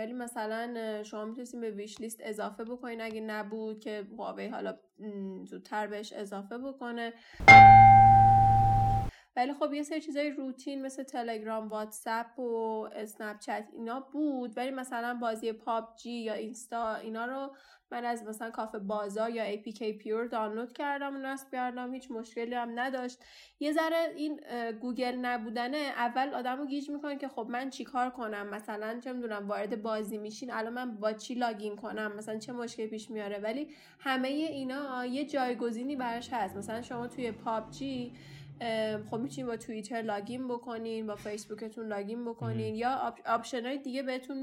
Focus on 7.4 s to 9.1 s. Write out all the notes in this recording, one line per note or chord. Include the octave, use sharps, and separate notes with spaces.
A2 G5 C7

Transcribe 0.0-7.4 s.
ولی مثلا شما می‌تونستین به wish list اضافه بکنین اگه نبود که هواوی حالا زودتر بهش اضافه بکنه.